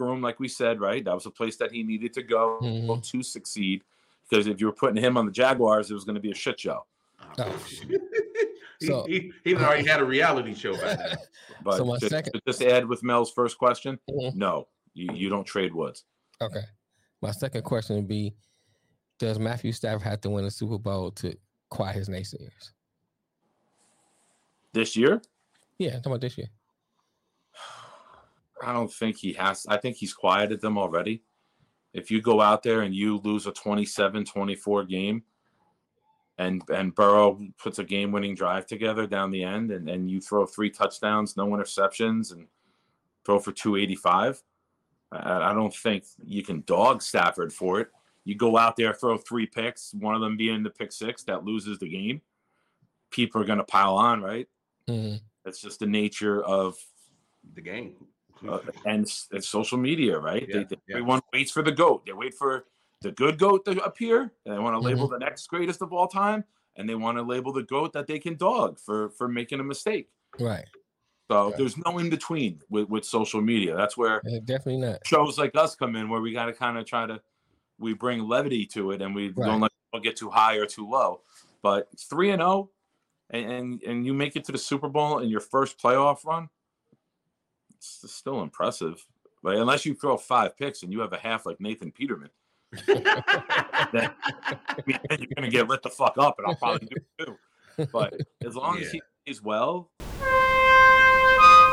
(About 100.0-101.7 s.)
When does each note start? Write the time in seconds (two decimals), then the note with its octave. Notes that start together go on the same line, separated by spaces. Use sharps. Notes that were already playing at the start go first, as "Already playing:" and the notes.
100.22 C5
101.38 D#6